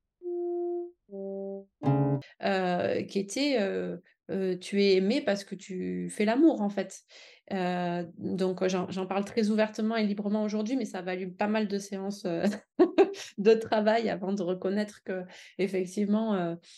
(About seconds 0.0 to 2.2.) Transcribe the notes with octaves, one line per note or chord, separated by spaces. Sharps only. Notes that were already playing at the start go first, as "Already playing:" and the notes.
F4
G3
D2 C#3 D4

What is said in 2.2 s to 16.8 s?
qui était tu es aimé parce que tu fais l'amour, en fait. Euh, donc j'en parle très ouvertement et librement aujourd'hui, mais ça a valu pas mal de séances euh, de travail avant de reconnaître que effectivement, euh,